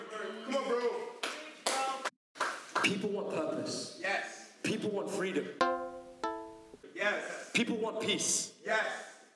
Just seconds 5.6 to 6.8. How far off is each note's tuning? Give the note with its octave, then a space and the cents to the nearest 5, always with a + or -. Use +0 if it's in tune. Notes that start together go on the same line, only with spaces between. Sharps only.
C4 -20 F4 +0 C5 +5
E4 +0 A4 +0